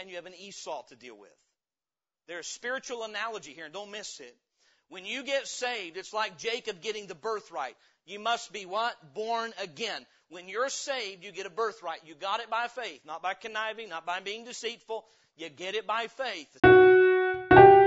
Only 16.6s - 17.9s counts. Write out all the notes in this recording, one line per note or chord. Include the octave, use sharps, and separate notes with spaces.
F#4
F#4
G4